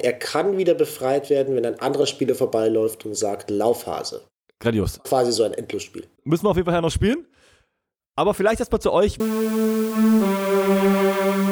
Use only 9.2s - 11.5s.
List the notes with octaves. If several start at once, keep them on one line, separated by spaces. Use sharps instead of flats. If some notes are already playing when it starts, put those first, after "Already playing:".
Already playing: A3
A3
G3